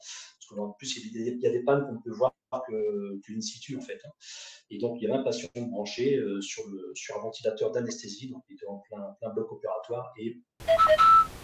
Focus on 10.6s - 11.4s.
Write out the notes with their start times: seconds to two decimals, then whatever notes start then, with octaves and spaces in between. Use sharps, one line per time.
10.67 E5
10.77 E6
10.87 D#5
10.97 E6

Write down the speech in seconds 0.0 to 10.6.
Parce qu'en plus, il y, a des, pannes qu'on peut voir que, in situ, en fait. Hein. Et donc, il y avait un patient branché sur, le, sur un ventilateur d'anesthésie, donc il était en plein, plein bloc opératoire, et